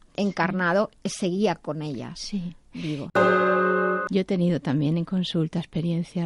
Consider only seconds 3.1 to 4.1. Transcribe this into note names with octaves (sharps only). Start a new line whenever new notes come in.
F#3 D4 G#4 C5 D#6 F#6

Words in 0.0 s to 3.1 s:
encarnado seguía con ellas. Sí. Digo.